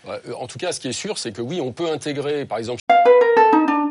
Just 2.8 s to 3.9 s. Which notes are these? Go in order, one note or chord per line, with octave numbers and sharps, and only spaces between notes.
F5
B4
A#4
A4
D#4
D4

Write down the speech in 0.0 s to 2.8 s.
En tout cas, ce qui est sûr, c'est que oui, on peut intégrer, par exemple,